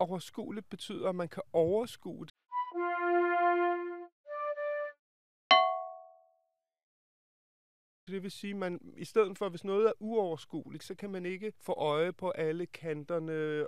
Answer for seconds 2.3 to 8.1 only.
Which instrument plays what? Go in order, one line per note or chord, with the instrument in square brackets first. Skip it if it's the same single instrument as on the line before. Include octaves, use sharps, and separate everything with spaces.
[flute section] B5
F4
D5
D5
[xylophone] E5 F#5 C#6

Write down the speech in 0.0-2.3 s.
Overskueligt betyder, at man kan overskue det.